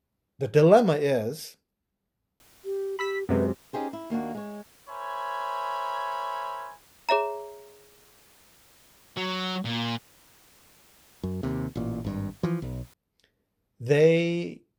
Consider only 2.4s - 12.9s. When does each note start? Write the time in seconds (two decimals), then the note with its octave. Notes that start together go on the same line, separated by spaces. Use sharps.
2.65 G4
2.99 G4 B5 E6 B6
3.29 F#2 C3 G#3 B4
3.73 C#4 D#4 G4 G#4 C5
3.93 E4
4.10 D#2 A#3 D4 F#4
4.35 G#3 C#5
4.89 A#4 C5 C#5 E5 G#5 B5
7.09 G#4 C#5 E5 A#5
9.17 F#3
9.65 A#2
11.23 F#2
11.43 D#2 C3
11.75 A1 A#2
12.05 G#1 G2
12.43 E3 F3
12.62 B1